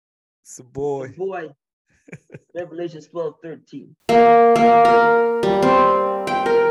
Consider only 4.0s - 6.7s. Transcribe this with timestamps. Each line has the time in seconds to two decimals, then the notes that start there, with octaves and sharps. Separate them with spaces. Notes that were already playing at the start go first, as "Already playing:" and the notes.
4.09 A#3
4.56 A#3
4.85 A#4
5.43 G3
5.62 C4
6.27 G5
6.46 A#4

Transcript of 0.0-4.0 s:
It's a boy. boy. Revelations 12, 13.